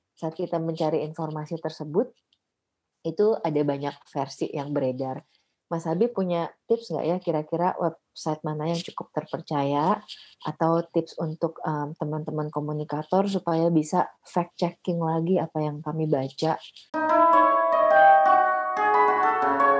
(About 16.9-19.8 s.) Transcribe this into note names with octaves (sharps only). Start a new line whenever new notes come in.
D#4
E4
C#5
D#5
G5
F#4
G#4
B5
F#4
A4
C#3
C#5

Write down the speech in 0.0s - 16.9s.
saat kita mencari informasi tersebut itu ada banyak versi yang beredar. Mas Habib punya tips nggak ya kira-kira website mana yang cukup terpercaya atau tips untuk um, teman-teman komunikator supaya bisa fact checking lagi apa yang kami baca